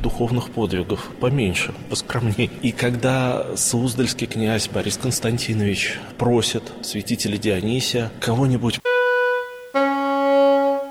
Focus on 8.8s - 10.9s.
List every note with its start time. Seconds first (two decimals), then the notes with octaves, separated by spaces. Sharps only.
8.85 B4
9.75 C#4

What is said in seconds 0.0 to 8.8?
духовных подвигов, поменьше, поскромнее. И когда Суздальский князь Борис Константинович просит святителя Дионисия кого-нибудь